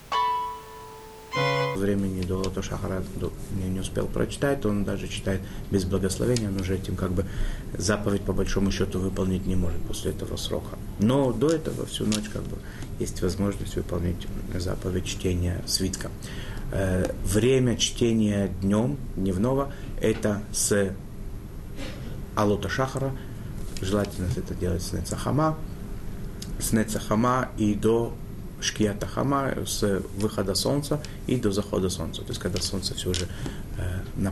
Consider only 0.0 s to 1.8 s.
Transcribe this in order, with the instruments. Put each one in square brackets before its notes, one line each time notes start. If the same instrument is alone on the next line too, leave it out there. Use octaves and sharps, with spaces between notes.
[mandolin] A4 B5 C#6
[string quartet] C#3 B4 C6